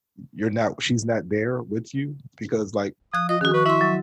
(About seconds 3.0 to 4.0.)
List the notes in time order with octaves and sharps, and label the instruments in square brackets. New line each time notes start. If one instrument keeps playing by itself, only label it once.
[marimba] F3 F#6 [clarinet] D#6
[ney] F4 [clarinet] D#5 [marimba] D#6
[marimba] D#3 F#4 [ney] C#4 [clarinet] G#4
[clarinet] B4 [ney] C#6
[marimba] E4 C6 [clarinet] E5
[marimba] F#3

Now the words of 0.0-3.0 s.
you're not she's not there with you because like